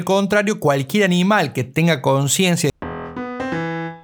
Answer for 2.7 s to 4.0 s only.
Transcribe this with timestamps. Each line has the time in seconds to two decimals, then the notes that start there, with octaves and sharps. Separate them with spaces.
2.82 E1
3.16 B3
3.40 C4
3.52 E3